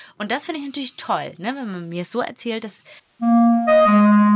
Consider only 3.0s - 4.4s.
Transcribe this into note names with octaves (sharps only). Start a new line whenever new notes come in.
A#3
D#5
G#3